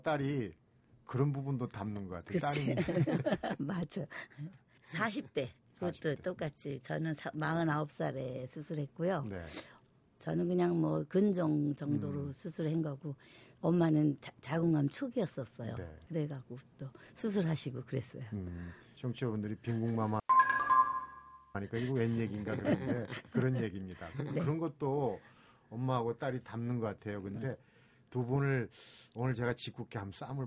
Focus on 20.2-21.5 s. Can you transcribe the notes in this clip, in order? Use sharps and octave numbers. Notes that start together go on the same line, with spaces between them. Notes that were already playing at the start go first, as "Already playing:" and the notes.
C6
G#6
G#6
D6
C6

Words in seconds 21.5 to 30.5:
하니까 이거 웬 얘기인가 그러는데 그런 얘기입니다. 그런 것도 엄마하고 딸이 담는 것 같아요. 근데 두 분을 오늘 제가 짓궂게 한번 쌈을